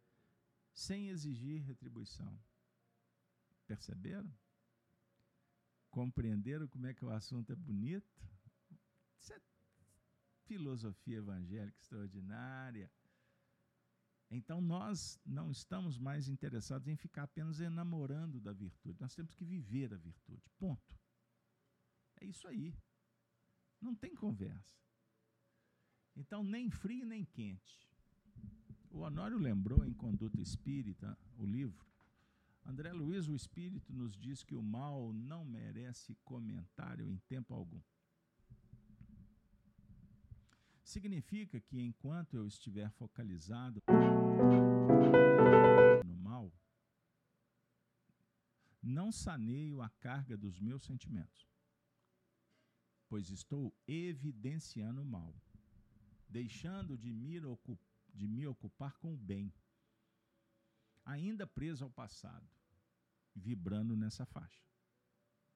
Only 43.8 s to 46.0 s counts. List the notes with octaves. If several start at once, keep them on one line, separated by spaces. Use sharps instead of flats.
B2 F#3 A3 F#4
B2 G3 B3
C#3 G3 B3 E4
B4
B2 G3 B3 A4
B4
A4
B4
B4